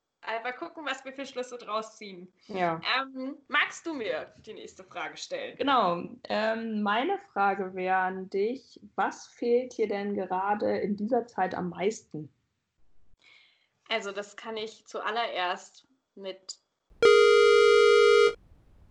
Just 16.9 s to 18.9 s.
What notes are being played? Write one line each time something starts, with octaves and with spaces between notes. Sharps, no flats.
G#4 A#4